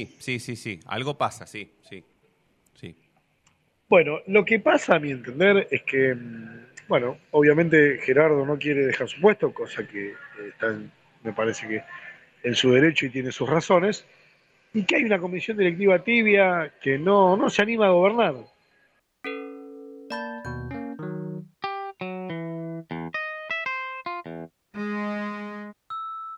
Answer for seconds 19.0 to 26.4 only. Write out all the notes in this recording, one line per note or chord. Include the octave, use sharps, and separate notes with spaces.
C#4 A4 B4
A#3 D5 A5 B5 G6 A6
D#2 B2 G6
A#3 C#4
D#3 F#3
G4
F#3
E3
E2
D#5
E5
C5
F4
E2
G#3
E6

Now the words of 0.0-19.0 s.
sí, sí, sí, sí. Algo pasa, sí, sí. Sí. Bueno, lo que pasa, a mi entender, es que, mm, bueno, obviamente Gerardo no quiere dejar su puesto, cosa que eh, está, en- me parece que en su derecho y tiene sus razones, y que hay una comisión directiva tibia que no, no se anima a gobernar.